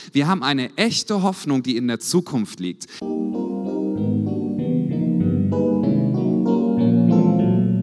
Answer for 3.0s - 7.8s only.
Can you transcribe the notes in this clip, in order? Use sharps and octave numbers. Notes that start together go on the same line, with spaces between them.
G3 A#3 D#4 G4
G3 C4 F4 A#4
G3 C4 D#4 G4 A#4
G#2 D#3 G#3 B3 D#4
G3 A#3 D4 F#4
C#3 E3 G3 B3
C#3 F3 A#3 D#4
G2 D3 G3 B3
G3 A#3 D#4 G#4 B4
C3 D#3 G#3 C#4 E4
F#3 A#3 D#4 F#4
G3 A#3 C#4 F4 A#4
A#2 F3 A#3 C#4
E3 G#3 C4 F4 A4
A#2 F#3 A3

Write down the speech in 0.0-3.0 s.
Wir haben eine echte Hoffnung, die in der Zukunft liegt.